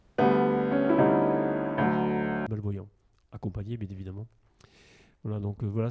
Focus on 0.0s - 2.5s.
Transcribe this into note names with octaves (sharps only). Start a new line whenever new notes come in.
D2 D3 G3 B3
C#4
E4
D2 D3 G3 D#4
D2 D3 F#3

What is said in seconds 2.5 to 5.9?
malvoyants accompagnés bien évidemment voilà, donc euh, voilà,